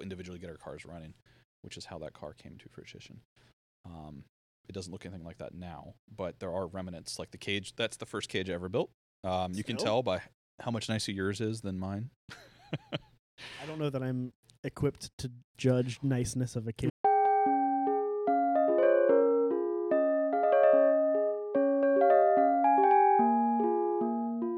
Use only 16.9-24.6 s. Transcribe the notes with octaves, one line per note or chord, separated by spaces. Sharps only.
G#4 G5
G5
C#4
G#4
C#4 F5
D#5
F4 G#4
C5
C#5
C#4 A#4
F4 G#4
C#4 D#5
G#4 F5
D#5
C#5
D#5
C#4
G#4
C#4 C#5
C#5
G4 F5
D#5
C#4 F5
G#5
G4
G5
G#5
A#3
F4 G#4
A#3
F4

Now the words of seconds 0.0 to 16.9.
individually get our cars running, which is how that car came to fruition. Um, it doesn't look anything like that now, but there are remnants like the cage. That's the first cage I ever built. Um, you can tell by how much nicer yours is than mine. I don't know that I'm equipped to judge niceness of a cage.